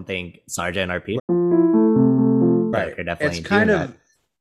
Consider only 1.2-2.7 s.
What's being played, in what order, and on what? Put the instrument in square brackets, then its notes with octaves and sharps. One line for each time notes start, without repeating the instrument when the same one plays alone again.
[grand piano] F3
E4
A3
C3
A3
F3